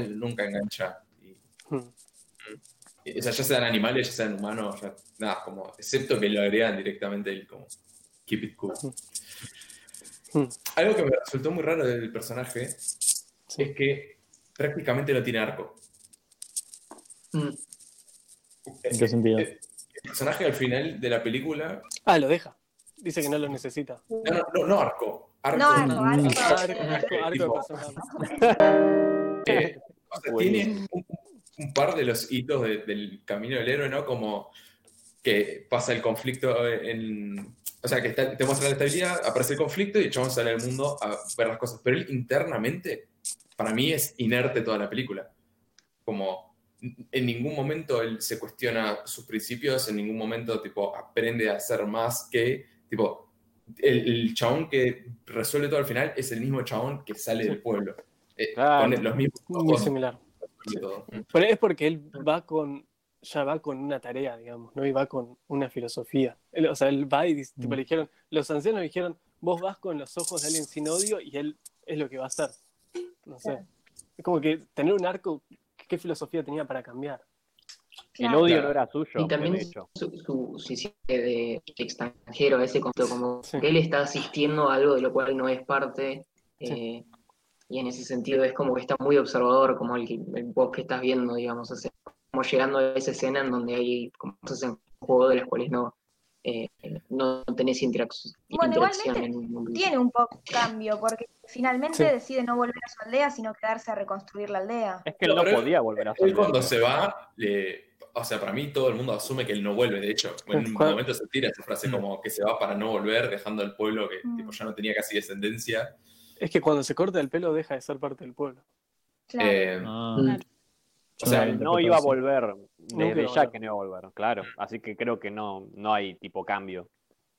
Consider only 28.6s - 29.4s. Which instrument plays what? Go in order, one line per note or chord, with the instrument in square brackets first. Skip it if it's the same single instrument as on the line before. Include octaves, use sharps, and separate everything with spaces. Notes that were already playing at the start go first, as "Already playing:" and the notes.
Already playing: [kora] D#3 G3 D4 G4 [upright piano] D#5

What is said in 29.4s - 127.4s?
eh, o sea, tiene un, un par de los hitos de- del camino del héroe, ¿no? Como que pasa el conflicto en. O sea, que está- te muestra la estabilidad, aparece el conflicto y el chabón sale al mundo a ver las cosas. Pero él internamente, para mí, es inerte toda la película. Como en ningún momento él se cuestiona sus principios, en ningún momento, tipo, aprende a hacer más que, tipo, el, el chabón que resuelve todo al final es el mismo chabón que sale del pueblo. Eh, Claro. con los mismos Muy ojos, similar. Pero es porque él va con, ya va con una tarea, digamos, ¿no? Y va con una filosofía. Él- o sea, él va y dice- tipo, le dijeron, los ancianos le dijeron, vos vas con los ojos de alguien sin odio y él es lo que va a hacer. No sé. Es como que tener un arco, ¿qué filosofía tenía para cambiar? El Claro. odio no era suyo, Y también hecho. su, su, su sistema de extranjero, ese concepto, como Sí. que él está asistiendo a algo de lo cual no es parte, eh, y en ese sentido es como que está muy observador, como el, que- el vos que estás viendo, digamos, o sea, como llegando a esa escena en donde hay como cosas en juego de las cuales no, eh, no tenés interac- Bueno, interacción igualmente en un Tiene un poco de cambio, porque finalmente Sí. decide no volver a su aldea, sino quedarse a reconstruir la aldea. Es que él no Pero él- podía volver a Él ser. cuando se va, le- o sea, para mí todo el mundo asume que él no vuelve. De hecho, en un momento se tira esa frase como que se va para no volver, dejando al pueblo que Mm. tipo, ya no tenía casi descendencia. Es que cuando se corta el pelo deja de ser parte del pueblo. Claro. Eh, Ah, Mm. O sea, no, iba a volver, desde ya que no iba a volver, claro. Así que creo que no, no hay tipo cambio.